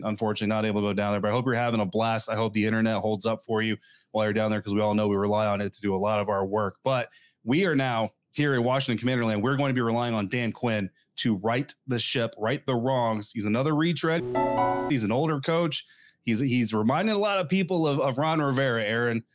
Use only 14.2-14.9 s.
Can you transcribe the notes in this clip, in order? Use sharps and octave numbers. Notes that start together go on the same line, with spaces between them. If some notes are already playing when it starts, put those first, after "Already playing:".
Already playing: B2
C#4 E5 A5
B2 F#5 B5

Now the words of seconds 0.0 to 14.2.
Unfortunately, not able to go down there. But I hope you're having a blast. I hope the internet holds up for you while you're down there because we all know we rely on it to do a lot of our work. But we are now here in Washington Commanderland, we're going to be relying on Dan Quinn to right the ship, right the wrongs. He's another retread.